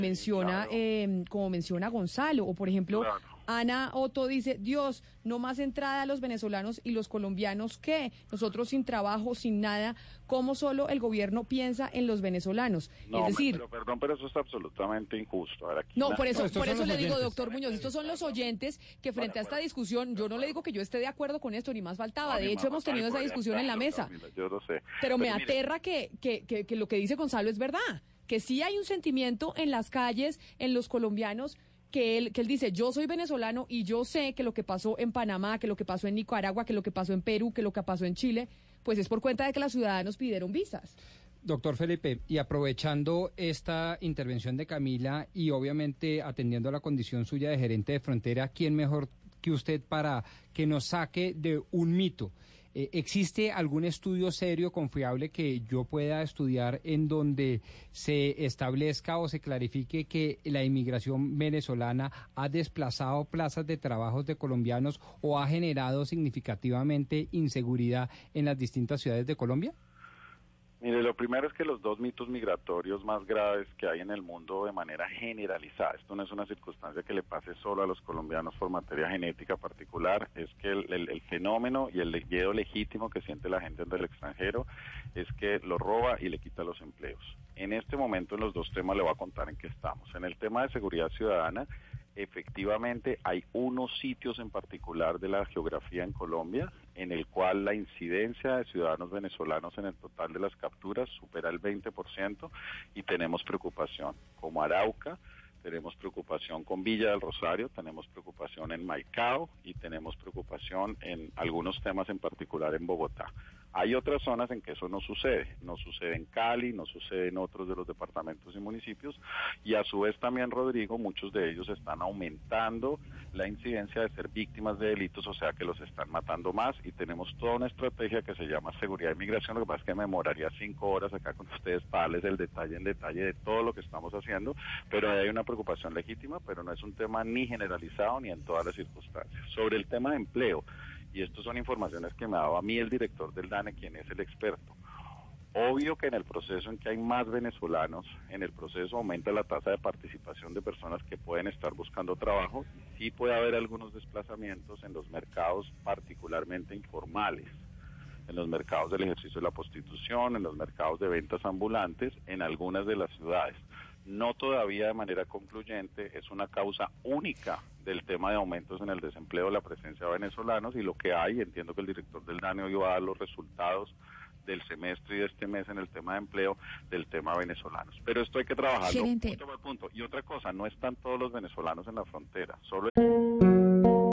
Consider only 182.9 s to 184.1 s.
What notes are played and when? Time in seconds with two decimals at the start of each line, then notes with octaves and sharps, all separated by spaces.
182.97 A#3
183.41 F#3
183.84 A#3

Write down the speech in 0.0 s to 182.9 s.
menciona, claro. eh, como menciona Gonzalo. O por ejemplo, Claro. Ana Otto dice, Dios, no más entrada a los venezolanos y los colombianos que nosotros sin trabajo, sin nada, como solo el gobierno piensa en los venezolanos. No, es decir, pero perdón, pero eso es absolutamente injusto. A ver, aquí no, por eso, por eso le digo, doctor Muñoz, estos son los oyentes que frente a esta discusión, yo no le digo que yo esté de acuerdo con esto, ni más faltaba. No, De hecho, hemos tenido esa discusión en la mesa. Camila, Yo lo sé. Pero me mire, aterra que, que, que, que lo que dice Gonzalo es verdad, que sí hay un sentimiento en las calles, en los colombianos, que él, que él dice, yo soy venezolano y yo sé que lo que pasó en Panamá, que lo que pasó en Nicaragua, que lo que pasó en Perú, que lo que pasó en Chile, pues es por cuenta de que los ciudadanos pidieron visas. Doctor Felipe, y aprovechando esta intervención de Camila y obviamente atendiendo a la condición suya de gerente de frontera, ¿quién mejor que usted para que nos saque de un mito? Eh, ¿Existe algún estudio serio, confiable que yo pueda estudiar en donde se establezca o se clarifique que la inmigración venezolana ha desplazado plazas de trabajos de colombianos o ha generado significativamente inseguridad en las distintas ciudades de Colombia? Mire, lo primero es que los dos mitos migratorios más graves que hay en el mundo de manera generalizada, esto no es una circunstancia que le pase solo a los colombianos por materia genética particular, es que el, fenómeno y el miedo legítimo que siente la gente del extranjero es que lo roba y le quita los empleos. En este momento en los dos temas le voy a contar en qué estamos. En el tema de seguridad ciudadana, efectivamente hay unos sitios en particular de la geografía en Colombia en el cual la incidencia de ciudadanos venezolanos en el total de las capturas supera el 20% y tenemos preocupación, como Arauca, tenemos preocupación con Villa del Rosario, tenemos preocupación en Maicao y tenemos preocupación en algunos temas en particular en Bogotá. Hay otras zonas en que eso no sucede, no sucede en Cali, no sucede en otros de los departamentos y municipios. Y a su vez también, Rodrigo, muchos de ellos están aumentando la incidencia de ser víctimas de delitos, o sea que los están matando más. Y tenemos toda una estrategia que se llama seguridad de migración, lo que pasa es que me demoraría cinco horas acá con ustedes para darles el detalle en detalle de todo lo que estamos haciendo, pero hay una preocupación legítima, pero no es un tema ni generalizado ni en todas las circunstancias. Sobre el tema de empleo, y estas son informaciones que me ha dado a mí el director del DANE, quien es el experto. Obvio que en el proceso en que hay más venezolanos, en el proceso aumenta la tasa de participación de personas que pueden estar buscando trabajo. Sí puede haber algunos desplazamientos en los mercados particularmente informales, en los mercados del ejercicio de la prostitución, en los mercados de ventas ambulantes, en algunas de las ciudades. No todavía de manera concluyente, es una causa única del tema de aumentos en el desempleo, la presencia de venezolanos y lo que hay, entiendo que el director del DANE hoy va a dar los resultados del semestre y de este mes en el tema de empleo del tema venezolanos. Pero esto hay que trabajarlo punto por punto. Y otra cosa, no están todos los venezolanos en la frontera. Solo